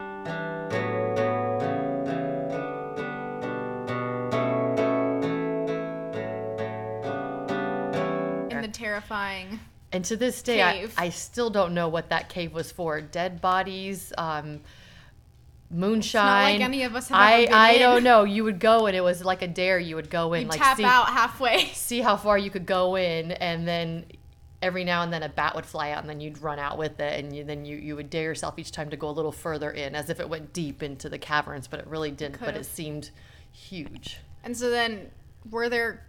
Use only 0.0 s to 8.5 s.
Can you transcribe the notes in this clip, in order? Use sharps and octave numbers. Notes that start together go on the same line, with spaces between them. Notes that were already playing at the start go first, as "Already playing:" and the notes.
Already playing: G3 D4
E3 G3 D4
A2 F#3 B3
A2 F#3 B3
C#3 E3 G3
C#3 E3 G3
D3 G3 B3 D4
D3 G3 B3 D4
B2 G3 D4
B2 G3 D4
B2 A3 C#4 E4
B2 A3 C#4 E4
E3 A3 E4
E3 A3 E4
A2 F#3 A3
A2 F#3 A3
C#3 G3 B3 D4
C#3 G3 B3 D4
E3 G3 C#4 E4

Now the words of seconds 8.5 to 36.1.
in the terrifying. And to this day, I, cave. I still don't know what that cave was for. Dead bodies, um, moonshine. Like any of us have I, I in. don't know. You would go and it was like a dare. You would go in, You like tap see, out halfway. see how far you could go in, and then every now and then a bat would fly out, and then you'd run out with it, and you, then you, you would dare yourself each time to go a little further in, as if it went deep into the caverns, but it really didn't. But it seemed huge. And so then, were there?